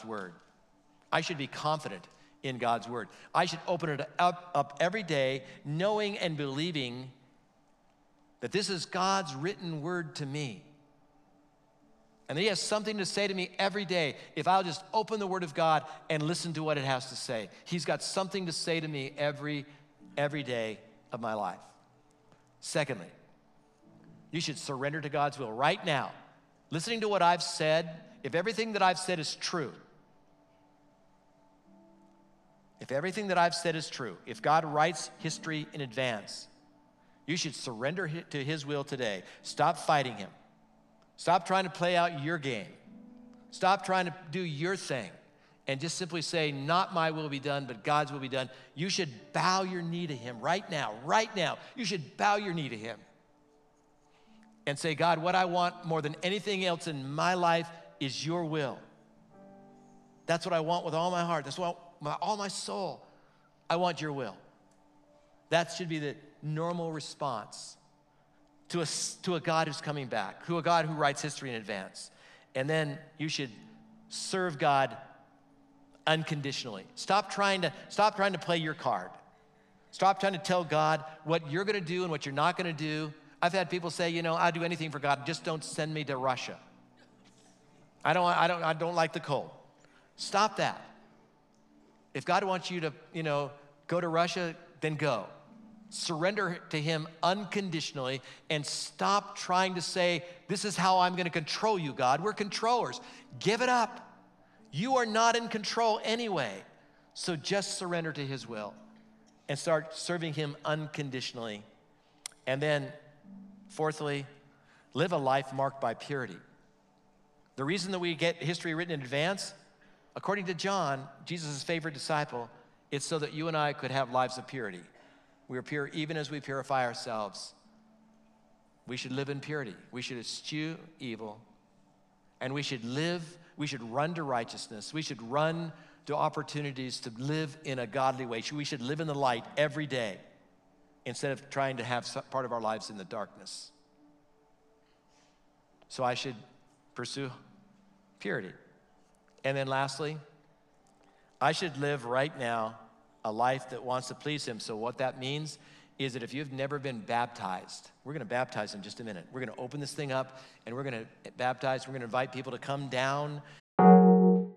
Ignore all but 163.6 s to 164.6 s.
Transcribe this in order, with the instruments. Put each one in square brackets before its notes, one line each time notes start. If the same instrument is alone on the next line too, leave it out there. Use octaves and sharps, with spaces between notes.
[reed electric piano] F#3 F#4 G#4 A#4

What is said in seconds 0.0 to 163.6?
word. I should be confident in God's word. I should open it up, up every day knowing and believing that this is God's written word to me. And He has something to say to me every day if I'll just open the Word of God and listen to what it has to say. He's got something to say to me every, every day of my life. Secondly, you should surrender to God's will right now. Listening to what I've said if everything that I've said is true, if everything that I've said is true, if God writes history in advance, you should surrender to His will today. Stop fighting Him. Stop trying to play out your game. Stop trying to do your thing and just simply say, Not my will be done, but God's will be done. You should bow your knee to Him right now, right now. You should bow your knee to Him and say, God, what I want more than anything else in my life is your will. That's what I want with all my heart. That's what my, all my soul. I want your will. That should be the normal response to a, to a God who's coming back, to a God who writes history in advance. And then you should serve God unconditionally. Stop trying to, stop trying to play your card. Stop trying to tell God what you're going to do and what you're not going to do. I've had people say, you know, I'll do anything for God, just don't send me to Russia. I don't, I don't, I don't like the cold. Stop that. If God wants you to, you know, go to Russia, then go. Surrender to Him unconditionally and stop trying to say, This is how I'm going to control you, God. We're controllers. Give it up. You are not in control anyway. So just surrender to His will and start serving Him unconditionally. And then, fourthly, live a life marked by purity. The reason that we get history written in advance, according to John, Jesus' favorite disciple, it's so that you and I could have lives of purity. We are pure even as we purify ourselves. We should live in purity. We should eschew evil. And we should live, we should run to righteousness. We should run to opportunities to live in a godly way. We should live in the light every day instead of trying to have part of our lives in the darkness. So I should pursue purity. And then lastly, I should live right now a life that wants to please Him. So, what that means is that if you've never been baptized, we're going to baptize in just a minute. We're going to open this thing up and we're going to baptize. We're going to invite people to come down